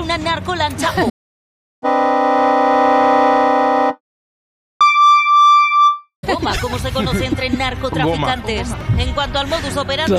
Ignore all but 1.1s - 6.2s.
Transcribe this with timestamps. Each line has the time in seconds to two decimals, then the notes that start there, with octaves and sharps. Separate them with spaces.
1.84 C4 D4 B4 D#5
4.81 D6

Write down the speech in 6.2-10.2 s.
goma, como se conoce entre narcotraficantes. En cuanto al modus operandi,